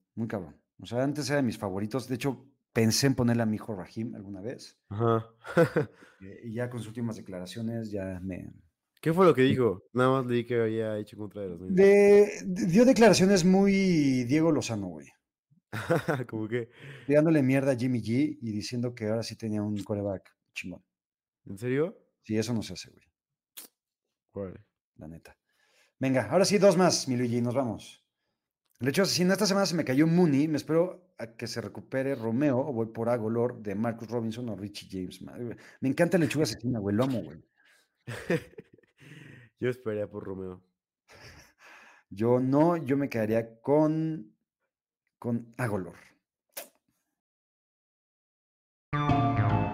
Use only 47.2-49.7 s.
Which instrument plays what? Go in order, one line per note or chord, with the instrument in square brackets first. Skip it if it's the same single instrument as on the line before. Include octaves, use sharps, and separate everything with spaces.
[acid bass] D3 [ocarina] D6
[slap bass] D2 A#2 C#4 [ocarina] F5
[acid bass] G#2
[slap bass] A1 [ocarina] A5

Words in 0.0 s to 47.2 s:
Muy cabrón. O sea, antes era de mis favoritos. De hecho, pensé en ponerle a mi hijo Raheem alguna vez. Ajá. Eh, Y ya con sus últimas declaraciones ya me... ¿Qué fue lo que dijo? Nada más leí que había hecho en contra de los de- dio declaraciones muy Diego Lozano, güey. Como que, tirándole mierda a Jimmy G y diciendo que ahora sí tenía un coreback chingón. ¿en serio? Sí, eso no se hace, güey, Órale. la neta. Venga, ahora sí, dos más, mi Luigi, nos vamos. De hecho, si en esta semana se me cayó Mooney, me espero a que se recupere Romeo o voy por Agolor de Marcus Robinson o Richie James. Madre. Me encanta Lechuga Asesina, güey, lo amo, güey. Yo esperaría por Romeo. Yo no, yo me quedaría con, con Agolor.